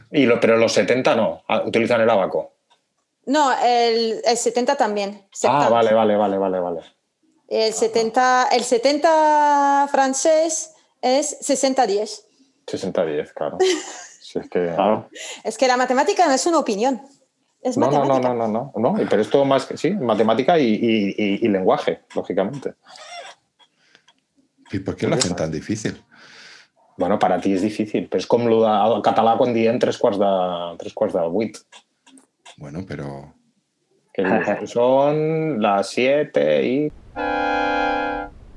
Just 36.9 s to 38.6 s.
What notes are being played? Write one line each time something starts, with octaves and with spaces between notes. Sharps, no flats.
C4 D4 B4 F5 G5 G#5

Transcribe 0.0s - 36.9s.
Y lo, pero los 70 no, ah, utilizan el abaco. No, el, el 70 también. Ah, 70. vale, vale, vale, vale, vale. El 70, el 70 francés es 60-10. 60-10, claro. Si es que... Claro. Es que la matemática no es una opinión. Es No, no, no, no, no, no, no, pero es todo más que sí, matemática y, y- y- y lenguaje, lógicamente. ¿Y por qué lo hacen tan difícil? Bueno, para ti es difícil, pero es com lo de català quan diem tres quarts de, tres quarts de vuit. Bueno, pero, Que son las 7 y